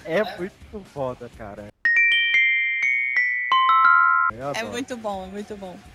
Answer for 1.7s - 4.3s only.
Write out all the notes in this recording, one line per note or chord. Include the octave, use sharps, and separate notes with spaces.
A#6
D7
G7
C7
C#7
B6
C6
E6
F6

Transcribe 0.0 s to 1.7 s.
É muito foda, cara.